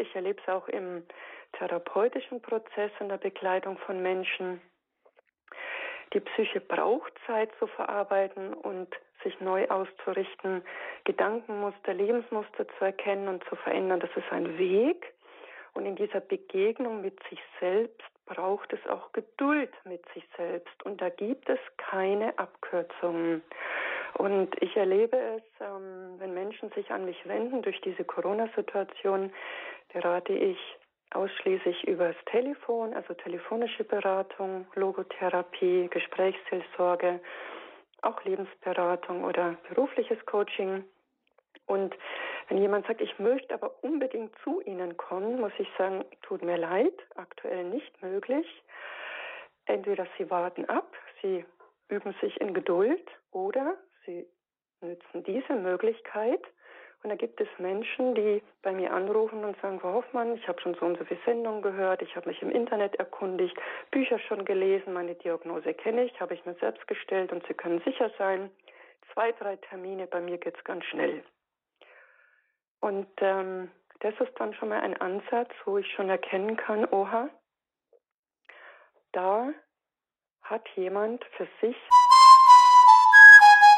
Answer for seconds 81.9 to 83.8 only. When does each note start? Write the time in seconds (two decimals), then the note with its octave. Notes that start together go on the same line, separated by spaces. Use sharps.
81.91 B5
82.10 C6
82.47 B5
82.87 A5
83.13 G#6
83.41 G#5
83.61 G#5